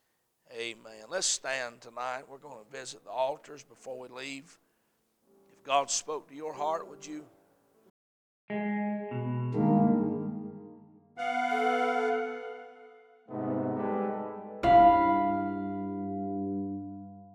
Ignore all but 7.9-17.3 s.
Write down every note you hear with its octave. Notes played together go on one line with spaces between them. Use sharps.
G#3
B2
G2 D#3 G#3 A#3
B3 F5 F#5
A4
G#2 C3 A3 B3 D#4
G3 G#3 G4 A4 B4
G2 E4 F5 B5 F6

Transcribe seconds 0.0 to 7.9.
Amen. Let's stand tonight. We're going to visit the altars before we leave. If God spoke to your heart, would you